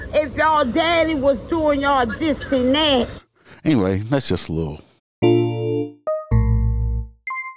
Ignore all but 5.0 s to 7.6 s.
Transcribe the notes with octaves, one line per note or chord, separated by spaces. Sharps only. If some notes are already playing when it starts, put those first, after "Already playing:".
A#2 D4 F4 A4
D#5
A#1 A2
C6 C7